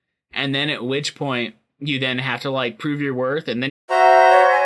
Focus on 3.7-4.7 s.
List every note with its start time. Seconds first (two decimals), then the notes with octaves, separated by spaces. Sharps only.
3.90 F#4 C5 E5 A#5
4.29 C#5
4.51 G#5